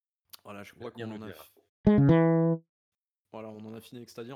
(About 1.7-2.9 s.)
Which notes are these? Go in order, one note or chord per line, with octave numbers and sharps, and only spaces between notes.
G#3
C#3
E3